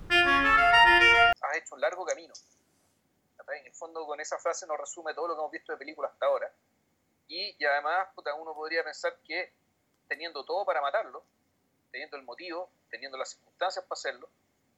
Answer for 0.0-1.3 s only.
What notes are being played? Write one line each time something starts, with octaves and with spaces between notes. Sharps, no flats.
F4
C#4
A4
F5
A#5
F4
A#4
F5